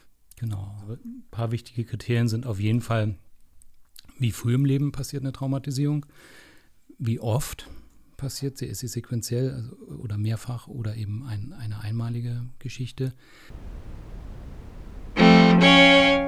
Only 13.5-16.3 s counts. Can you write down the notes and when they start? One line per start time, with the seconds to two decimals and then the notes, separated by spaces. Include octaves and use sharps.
15.16 F3 G3 A3 C4
15.61 C#4 C#5 F5 G5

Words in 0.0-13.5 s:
Genau. Ein paar wichtige Kriterien sind auf jeden Fall, wie früh im Leben passiert eine Traumatisierung, wie oft passiert sie, ist sie sequenziell also, oder mehrfach oder eben ein, eine einmalige Geschichte